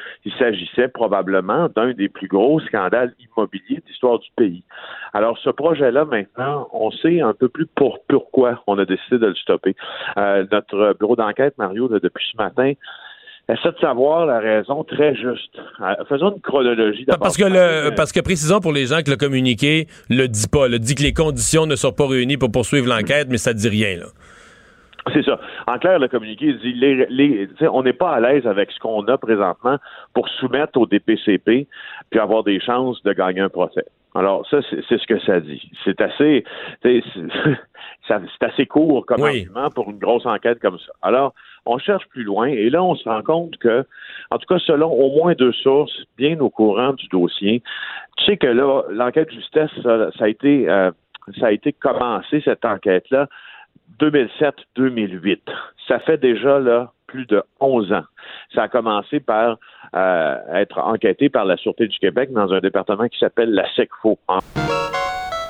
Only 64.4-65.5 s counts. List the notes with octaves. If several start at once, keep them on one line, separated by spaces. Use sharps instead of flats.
C#2 D#3 F5
A#4 C#5 E6
C#5 F#5 C6
F#5
E5